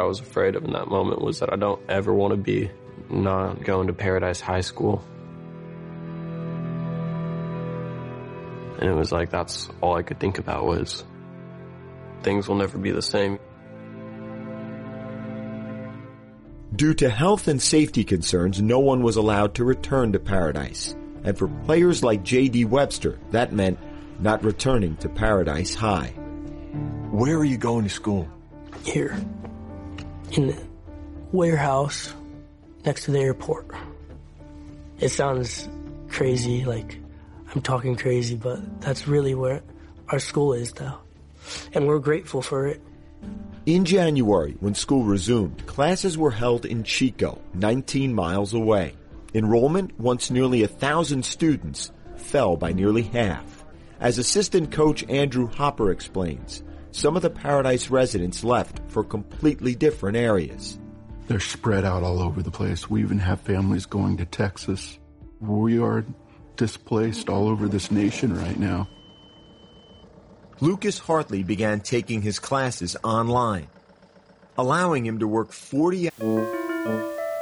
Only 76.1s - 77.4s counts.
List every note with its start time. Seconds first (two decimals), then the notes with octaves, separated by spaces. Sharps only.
76.20 A2 C#5
76.37 F4
76.53 E4
76.69 E4
76.86 A2 D5
77.02 D5
77.18 E5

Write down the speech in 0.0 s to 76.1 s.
was afraid of in that moment was that I don't ever want to be not going to Paradise High School. And it was like that's all I could think about was things will never be the same. Due to health and safety concerns, no one was allowed to return to Paradise. And for players like J.D. Webster, that meant not returning to Paradise High. Where are you going to school? Here. In the warehouse next to the airport. It sounds crazy, like I'm talking crazy, but that's really where our school is now. And we're grateful for it. In January, when school resumed, classes were held in Chico, 19 miles away. Enrollment, once nearly a thousand students, fell by nearly half. As assistant coach Andrew Hopper explains, some of the Paradise residents left for completely different areas. They're spread out all over the place. We even have families going to Texas. We are displaced all over this nation right now. Lucas Hartley began taking his classes online, allowing him to work 40